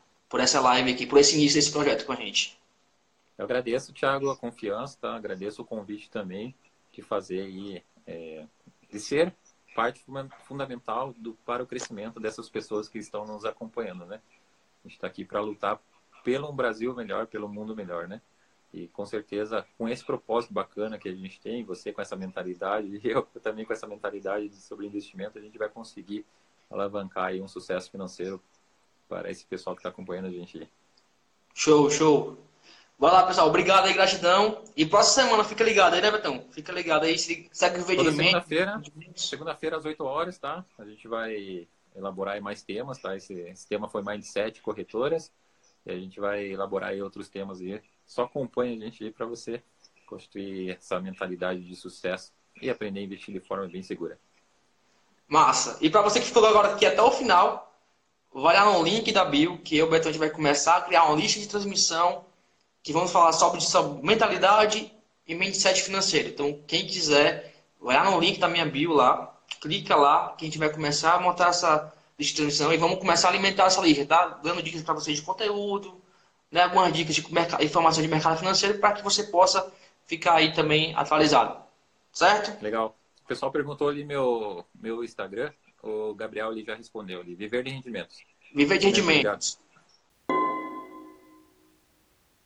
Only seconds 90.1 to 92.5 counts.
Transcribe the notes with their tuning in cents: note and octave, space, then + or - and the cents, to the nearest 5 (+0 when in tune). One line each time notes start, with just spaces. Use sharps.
D#4 +0 F#4 +0